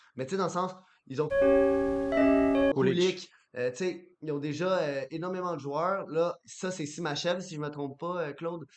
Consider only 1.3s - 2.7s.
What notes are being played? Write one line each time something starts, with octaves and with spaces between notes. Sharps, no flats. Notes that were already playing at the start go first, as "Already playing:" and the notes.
Already playing: C#5
C#4 G4
E5
C#4 G4 D#5
C#5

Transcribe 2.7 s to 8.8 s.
Kulik, euh, tu sais, ils ont déjà euh, énormément de joueurs. Là, ça, c'est Simachev, si je me trompe pas, euh, Claude.